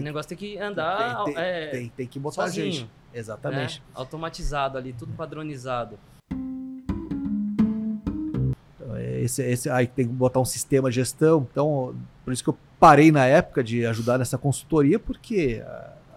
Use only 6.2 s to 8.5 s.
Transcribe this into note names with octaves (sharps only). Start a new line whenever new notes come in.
C4
E4
C#4
G#3
A3
D#4
C2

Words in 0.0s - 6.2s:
o negócio tem que andar. Tem, tem, é, tem, tem que botar sozinho, gente. Exatamente. Né? Automatizado ali, tudo padronizado.